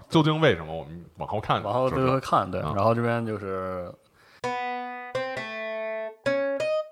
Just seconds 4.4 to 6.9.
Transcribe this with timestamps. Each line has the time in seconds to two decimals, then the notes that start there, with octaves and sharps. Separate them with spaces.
4.44 B3
5.15 C4
5.37 A3
6.26 C#4
6.60 D#5